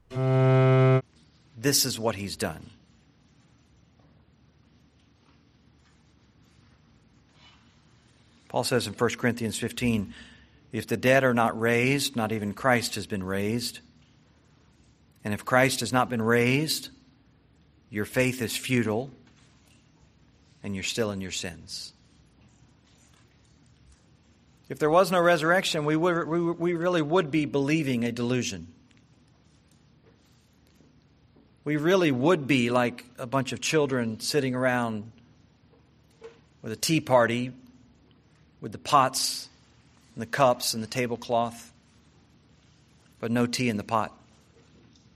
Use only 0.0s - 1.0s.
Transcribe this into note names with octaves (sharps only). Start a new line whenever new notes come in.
C3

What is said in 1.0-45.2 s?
this is what He's done. Paul says in 1 Corinthians 15 if the dead are not raised, not even Christ has been raised. And if Christ has not been raised, your faith is futile and you're still in your sins. If there was no resurrection, we, would, we, we really would be believing a delusion. We really would be like a bunch of children sitting around with a tea party with the pots and the cups and the tablecloth, but no tea in the pot.